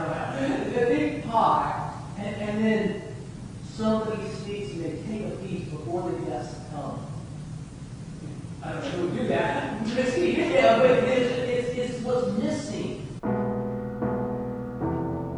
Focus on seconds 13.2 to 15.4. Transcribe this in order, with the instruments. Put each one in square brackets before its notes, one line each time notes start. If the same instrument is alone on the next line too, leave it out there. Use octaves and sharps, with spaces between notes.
[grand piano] C2 B2 G#3 B3
C2 B2 G#3 B3
F1 E2 C3 E3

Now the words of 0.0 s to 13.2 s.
around. A big pie, and, and then somebody speaks and they take a piece before the guests come. I don't know who would do that. yeah, but it's, it's, it's what's missing.